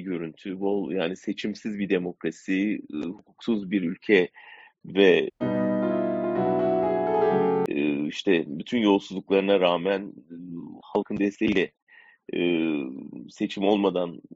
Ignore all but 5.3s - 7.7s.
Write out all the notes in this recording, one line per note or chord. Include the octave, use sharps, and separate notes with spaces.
B2 G3 B3 D#4
F4
E4
F4
B2 F#3 B3 D4 E4 F#4
E4 F#4
F#4 G#4
A4
G#4
G4 A4
C#3 F#3 A3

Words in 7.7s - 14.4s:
e, işte bütün yolsuzluklarına rağmen halkın desteğiyle seçim olmadan